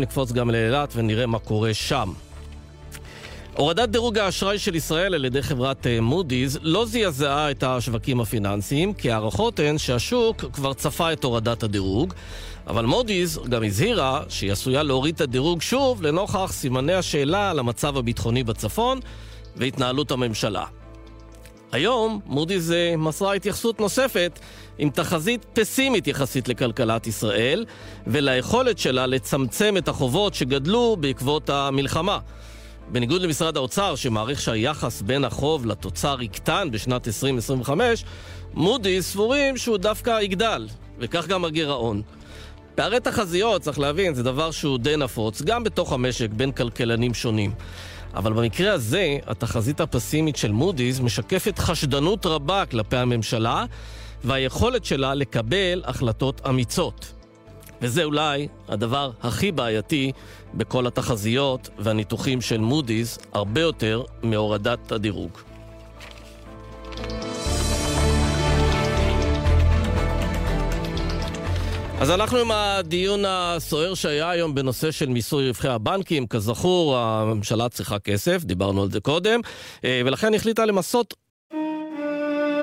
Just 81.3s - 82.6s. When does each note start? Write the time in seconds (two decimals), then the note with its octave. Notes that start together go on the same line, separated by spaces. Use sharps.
81.52 D#4
81.92 D4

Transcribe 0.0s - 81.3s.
נקפוץ גם לאילת ונראה מה קורה שם. הורדת דירוג האשראי של ישראל על ידי חברת מודי'ס לא זעזעה את השווקים הפיננסיים, כי הערכות הן שהשוק כבר צפה את הורדת הדירוג, אבל מודי'ס גם הזהירה שהיא עשויה להוריד את הדירוג שוב לנוכח סימני השאלה על המצב הביטחוני בצפון והתנהלות הממשלה. היום מודי'ס מסרה התייחסות נוספת עם תחזית פסימית יחסית לכלכלת ישראל וליכולת שלה לצמצם את החובות שגדלו בעקבות המלחמה. בניגוד למשרד האוצר, שמעריך שהיחס בין החוב לתוצר יקטן בשנת 2025, מודי סבורים שהוא דווקא יגדל, וכך גם הגירעון. פערי תחזיות, צריך להבין, זה דבר שהוא די נפוץ, גם בתוך המשק, בין כלכלנים שונים. אבל במקרה הזה, התחזית הפסימית של מודי'ס משקפת חשדנות רבה כלפי הממשלה, והיכולת שלה לקבל החלטות אמיצות. וזה אולי הדבר הכי בעייתי בכל התחזיות והניתוחים של מודי'ס, הרבה יותר מהורדת הדירוג. אז אנחנו עם הדיון הסוער שהיה היום בנושא של מיסוי רווחי הבנקים. כזכור, הממשלה צריכה כסף, דיברנו על זה קודם, אה, ולכן החליטה למסות